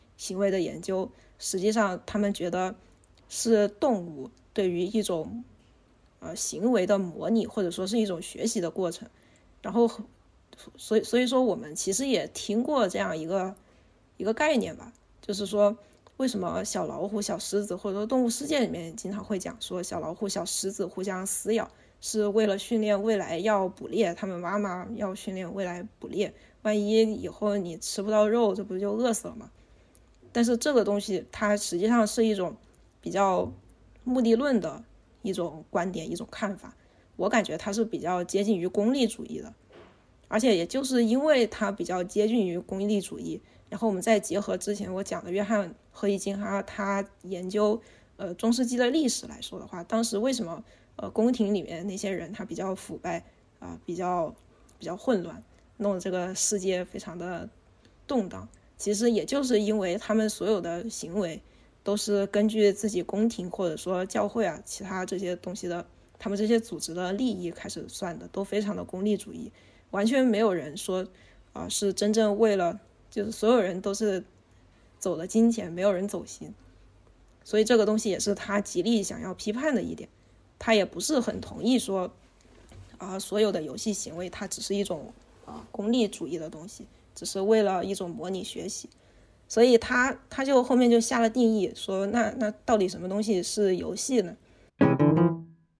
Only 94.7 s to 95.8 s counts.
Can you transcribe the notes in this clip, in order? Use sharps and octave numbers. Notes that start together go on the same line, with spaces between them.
C3 E3 G#3 C#4
D3 E3
D#3
E3 F3